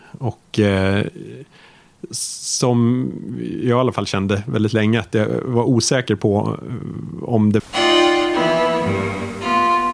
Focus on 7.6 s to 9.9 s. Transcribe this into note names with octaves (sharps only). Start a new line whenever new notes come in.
D#4 F4 D5 F#5 G5
E3 A#3 B3 E4
G2 A#3
B3 F4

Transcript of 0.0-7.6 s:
Och eh, som jag i alla fall kände väldigt länge att jag var osäker på eh, om det